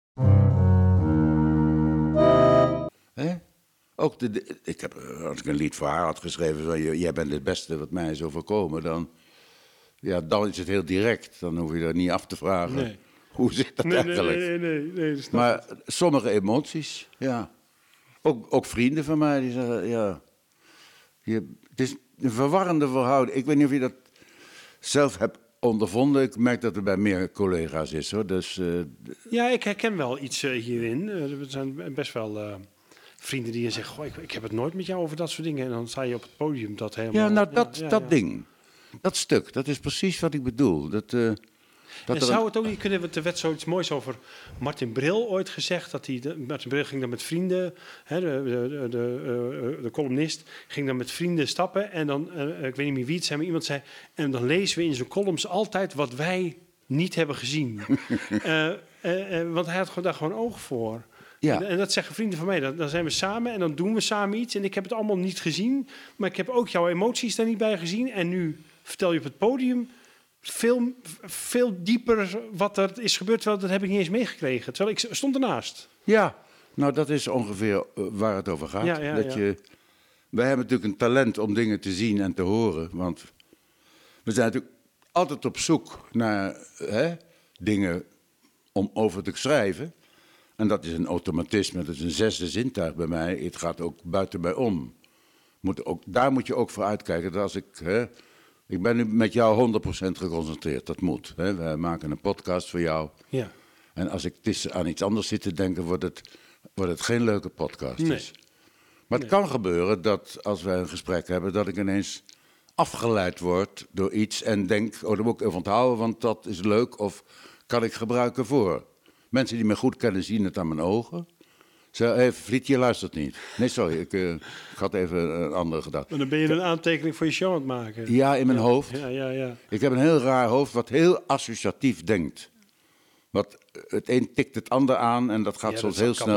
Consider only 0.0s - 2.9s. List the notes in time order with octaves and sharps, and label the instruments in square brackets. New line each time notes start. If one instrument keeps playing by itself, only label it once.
[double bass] G2 C3
F#2
D#2
[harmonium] C3 E4 D#5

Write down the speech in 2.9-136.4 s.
hè? Ook de, de- ik heb, eh, als ik een lied voor haar had geschreven, van, "J- jij bent het beste wat mij is overkomen, dan, ja, dan is het heel direct. Dan hoef je er niet af te vragen. Nee. Hoe zit dat Nee, eigenlijk? nee, nee, nee, nee, dat Maar sommige emoties, ja. Ook, ook vrienden van mij die zeggen, ja. Je, het is een verwarrende verhouding. Ik weet niet of je dat zelf hebt ondervonden. Ik merk dat het bij meer collega's is hoor. Dus eh, Ja, ik herken wel iets eh, hierin. Eh, er zijn best wel vrienden die je zeggen... Goh, ik, ik heb het nooit met jou over dat soort dingen. En dan sta je op het podium dat helemaal... ja, nou dat, ja, dat ja. ding. Dat stuk, dat is precies wat ik bedoel. Dat, eh, dat en zou het ook niet kunnen, want er werd zoiets moois over Martin Bril ooit gezegd. Dat hij, de- Martin Bril ging dan met vrienden, hè, de, de, de, eh, de columnist, ging dan met vrienden stappen. En dan, eh, ik weet niet meer wie het zei, maar iemand zei... En dan lezen we in zijn columns altijd wat wij niet hebben gezien. Eh, eh, eh, want hij had daar gewoon oog voor. Ja. En, en dat zeggen vrienden van mij. Dan, dan zijn we samen en dan doen we samen iets. En ik heb het allemaal niet gezien. Maar ik heb ook jouw emoties daar niet bij gezien. En nu vertel je op het podium veel, veel dieper wat er is gebeurd. Terwijl dat heb ik niet eens meegekregen. Terwijl ik stond ernaast. Ja, nou dat is ongeveer eh, waar het over gaat. Ja, ja, dat ja. Je, wij hebben natuurlijk een talent om dingen te zien en te horen. Want we zijn natuurlijk altijd op zoek naar hè, dingen om over te schrijven. En dat is een automatisme, dat is een zesde zintuig bij mij. Het gaat ook buiten mij om. Moet ook, daar moet je ook voor uitkijken. Dat als ik, hè, ik ben nu met jou 100% geconcentreerd, dat moet. Hè. We maken een podcast voor jou. Ja. En als ik tis- aan iets anders zit te denken, wordt het, wordt het geen leuke podcast. Nee. Dus. Maar het kan gebeuren dat als wij een gesprek hebben, dat ik ineens afgeleid word door iets en denk, oh, dat moet ik even onthouden, want dat is leuk of kan ik gebruiken voor. Mensen die me goed kennen zien het aan mijn ogen. Ze hey, Vliet, je luistert niet. Nee, sorry, ik, eh, ik had even een andere gedachte. Maar dan ben je een aantekening voor je show aan het maken. Ja, in mijn hoofd. Ja, ja, ja. Ik heb een heel raar hoofd wat heel associatief denkt. Wat, het een tikt het ander aan en dat gaat Ja, soms dat heel snel.